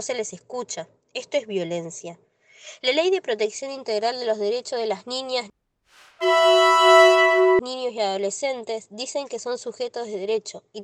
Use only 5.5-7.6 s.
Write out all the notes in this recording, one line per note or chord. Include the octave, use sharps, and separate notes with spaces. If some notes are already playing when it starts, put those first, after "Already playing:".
F#4 E5 B5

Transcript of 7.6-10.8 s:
Niños y Adolescentes dicen que son sujetos de derecho y